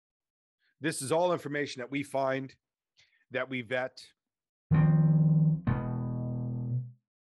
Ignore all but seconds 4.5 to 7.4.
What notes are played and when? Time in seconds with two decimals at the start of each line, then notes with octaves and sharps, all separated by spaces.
4.71 D#3 F3 A#3 C4
5.67 B2 G#3 B3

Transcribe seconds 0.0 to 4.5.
This is all information that we find, that we vet,